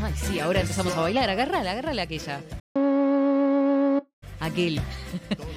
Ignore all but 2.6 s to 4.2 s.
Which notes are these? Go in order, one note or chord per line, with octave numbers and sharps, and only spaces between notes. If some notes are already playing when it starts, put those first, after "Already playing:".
C#4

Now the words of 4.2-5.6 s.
Aquel.